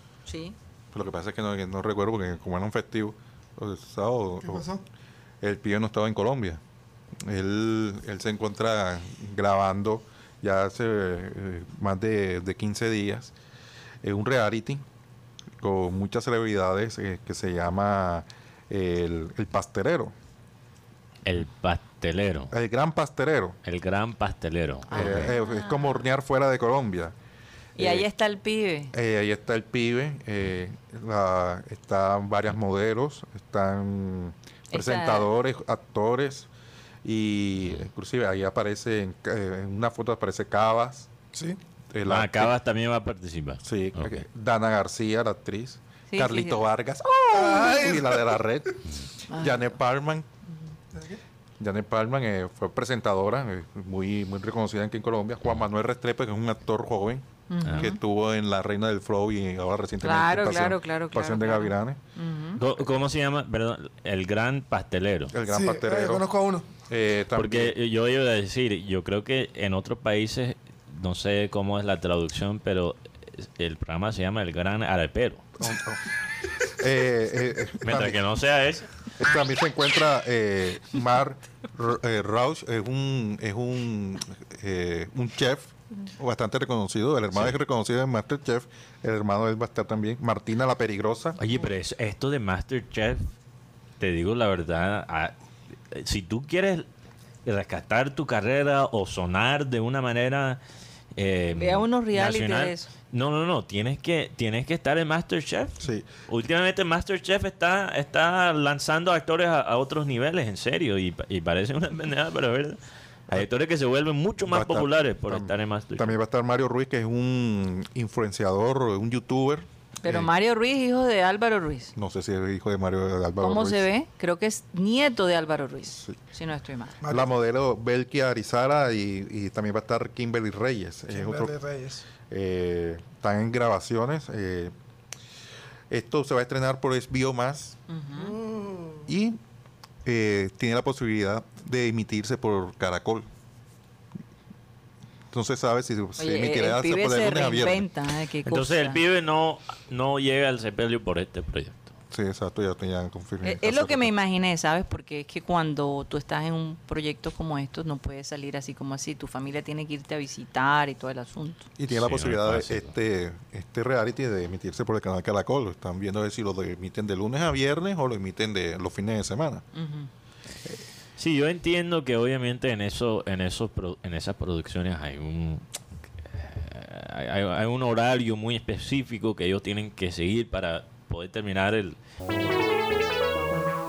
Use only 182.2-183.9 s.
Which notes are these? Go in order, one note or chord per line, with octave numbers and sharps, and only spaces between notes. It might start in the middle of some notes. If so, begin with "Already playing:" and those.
Already playing: F#2
G#2 E4
E4
D#3
F#4
A2 A4
G#4
A2 A4
E2 G#4
A4
E2 B4
E2 C#5
D#3
E3
E3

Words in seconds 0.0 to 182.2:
Sí. Pero lo que pasa es que no, recuerdo porque como era un festivo, el sábado, ¿Qué pasó? el pibe no estaba en Colombia. Él, él se encuentra grabando ya hace eh, más de, de 15 días un reality con muchas celebridades eh, que se llama el, el pastelero, El pastelero. el gran pastelero. El gran pastelero. Eh, eh, es como hornear fuera de Colombia. Y Eh, ahí está el pibe. Eh, ahí está el pibe, eh, la- están varias modelos, están Esa- presentadores, actores y inclusive ahí aparece en, ca- en una foto aparece Cabas, Sí. El Ah, acti- Cabas también va a participar. sí, Ok. eh, Dana García, la actriz, Sí, Carlito sí, sí. Vargas, y la de la red, Janet Parman. Janet Parman eh, fue presentadora, eh, muy, muy reconocida aquí en Colombia. Juan Manuel Restrepo, que es un actor joven, que estuvo en La Reina del Flow y ahora recientemente Claro, en Pasión, claro, claro, claro, Pasión de claro. Gavilanes. ¿Cómo se llama? Perdón, el gran pastelero. El gran sí, eh, pastelero. conozco a uno. Eh, Porque yo iba a decir, yo creo que en otros países, no sé cómo es la traducción, pero el programa se llama El Gran Arepero. eh, eh, eh, Mientras que no sea ese. también se encuentra eh, Mar R- eh, Rausch, es un, es un, eh, un chef bastante reconocido. El hermano es reconocido en Masterchef. El hermano él va a estar también. Martina la Peligrosa. Oye, pero es- esto de Masterchef, te digo la verdad, ah, si tú quieres rescatar tu carrera o sonar de una manera... eh, Vea unos reality nacional, de eso. No, no, no, tienes que, tienes que estar en Masterchef. Sí. Últimamente Masterchef está, está lanzando actores a, a otros niveles, en serio, y, y parece una pendejada, pero es verdad. Hay actores que se vuelven mucho más estar- populares por estar en Masterchef. También va a estar Mario Ruiz, que es un influenciador, un youtuber Pero Eh, Mario Ruiz, hijo de Álvaro Ruiz. No sé si es hijo de Mario Álvaro ¿Cómo Ruiz. se ve? Creo que es nieto de Álvaro Ruiz, Sí. si no estoy mal. La modelo Belkia Arizara y, y también va a estar Kimberly Reyes. Es Kimberly otro- Reyes. eh, están en grabaciones. eh, esto se va a estrenar por HBO Más y eh, tiene la posibilidad de emitirse por Caracol. Entonces sabe si se Oye, emitirá el pibe por de se lunes a viernes. reinventa, ¿eh? Qué Entonces el pibe no, no llega al sepelio por este proyecto. Sí, exacto, ya tenía confirmado. Eh, Es lo que me imaginé, ¿sabes? Porque es que cuando tú estás en un proyecto como estos, no puedes salir así como así. Tu familia tiene que irte a visitar y todo el asunto. Y tiene la Sí, no posibilidad de fácil. este, este reality de emitirse por el canal Caracol. Están viendo a ver si lo de- emiten de lunes a viernes o lo emiten de los fines de semana. Ujú. Sí, yo entiendo que obviamente en eso, en esos, en esas producciones hay un eh, hay, un horario muy específico que ellos tienen que seguir para poder terminar el,